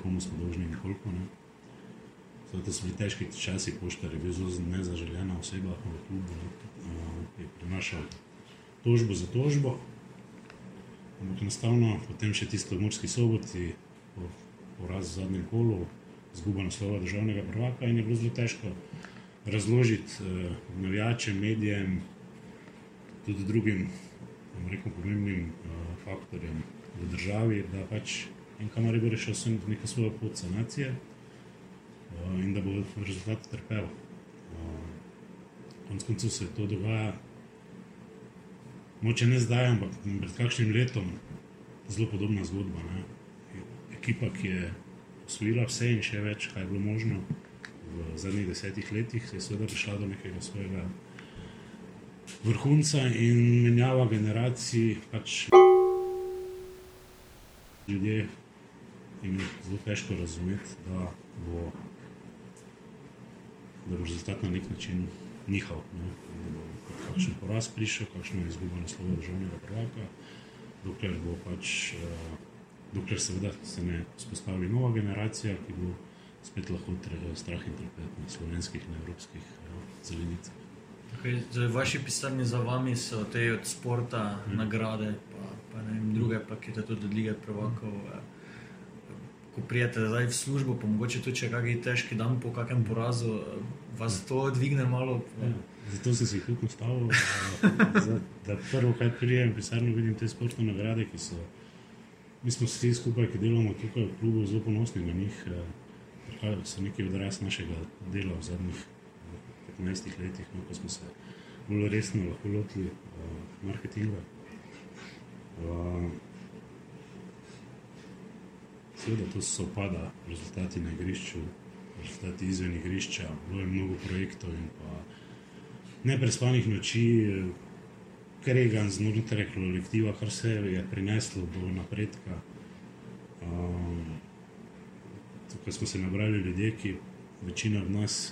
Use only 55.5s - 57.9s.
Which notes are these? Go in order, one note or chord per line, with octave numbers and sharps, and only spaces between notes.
F#4 A4 G5 C6 C#6